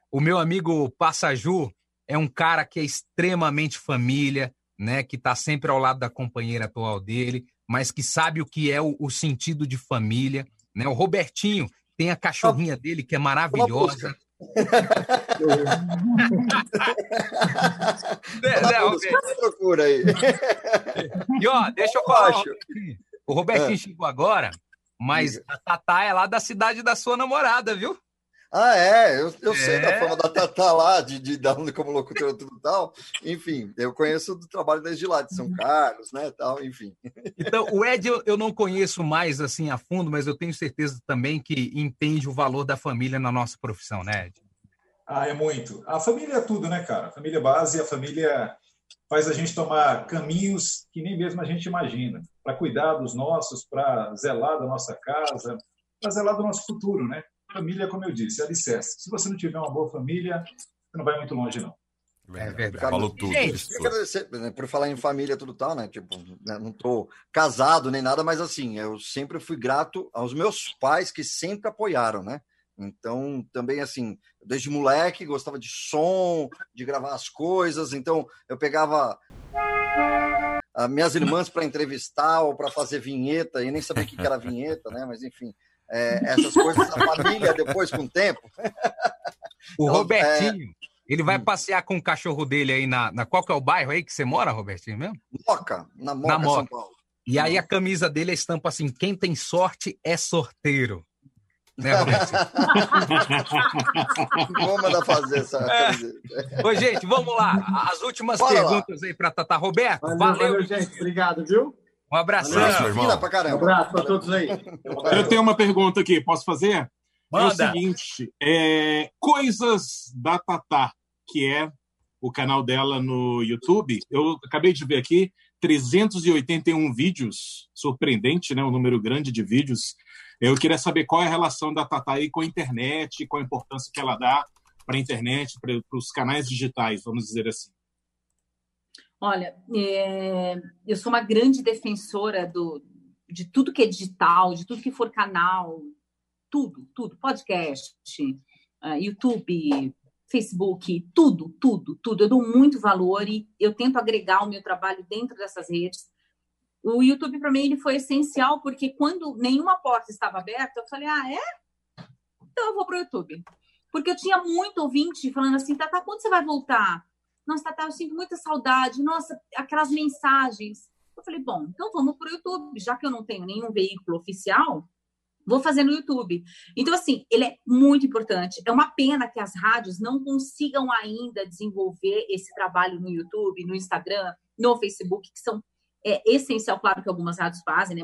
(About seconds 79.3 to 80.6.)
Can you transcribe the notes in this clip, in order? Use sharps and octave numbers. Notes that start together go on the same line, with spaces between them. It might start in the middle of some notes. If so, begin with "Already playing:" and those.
G#4 F5
D4
D4